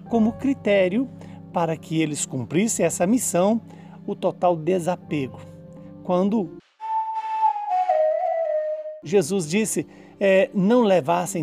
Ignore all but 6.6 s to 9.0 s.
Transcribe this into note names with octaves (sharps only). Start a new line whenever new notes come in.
A5
A5
G#5
F#5
D#5
E5
F#5
E5
D#5